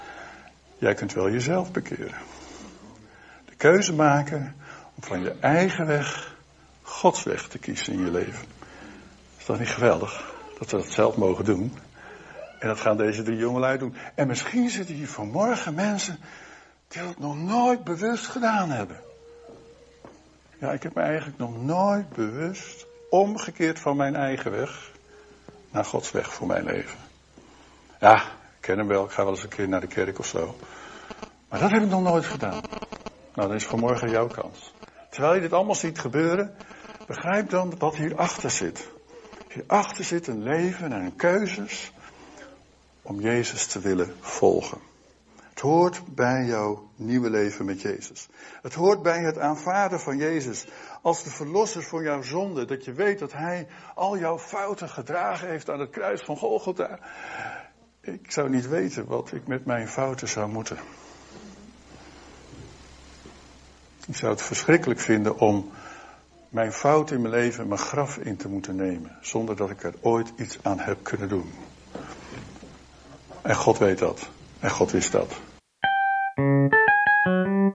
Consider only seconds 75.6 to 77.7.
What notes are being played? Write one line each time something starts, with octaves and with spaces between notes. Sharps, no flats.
G5
C#3
A4
G#5
G#5
F#3
G3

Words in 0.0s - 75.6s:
Jij kunt wel jezelf bekeren. De keuze maken om van je eigen weg Gods weg te kiezen in je leven. Is dat niet geweldig? Dat we dat zelf mogen doen. En dat gaan deze drie jongelui doen. En misschien zitten hier vanmorgen mensen die dat nog nooit bewust gedaan hebben. Ja, ik heb me eigenlijk nog nooit bewust omgekeerd van mijn eigen weg naar Gods weg voor mijn leven. Ja, ik ken hem wel, ik ga wel eens een keer naar de kerk of zo. Maar dat heb ik nog nooit gedaan. Nou, dan is vanmorgen jouw kans. Terwijl je dit allemaal ziet gebeuren, Begrijp dan wat hierachter zit. Hierachter zit een leven en een keuzes om Jezus te willen volgen. Het hoort bij jouw nieuwe leven met Jezus. Het hoort bij het aanvaarden van Jezus als de verlosser voor jouw zonde. Dat je weet dat Hij al jouw fouten gedragen heeft aan het kruis van Golgotha. Ik zou niet weten wat ik met mijn fouten zou moeten. Ik zou het verschrikkelijk vinden om mijn fout in mijn leven mijn graf in te moeten nemen. Zonder dat ik er ooit iets aan heb kunnen doen. En God weet dat. En God wist dat.